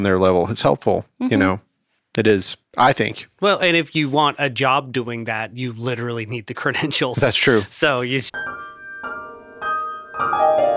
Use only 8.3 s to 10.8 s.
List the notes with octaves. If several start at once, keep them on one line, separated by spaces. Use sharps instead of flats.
G6
D6 F6
D6 F6
D#6 G6
D#6
D6 F6
G#5
D#5 G5
D5 F5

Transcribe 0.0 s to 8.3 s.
their level is helpful. You know, it is. I think Well, and if you want a job doing that, you literally need the credentials. That's true. So it's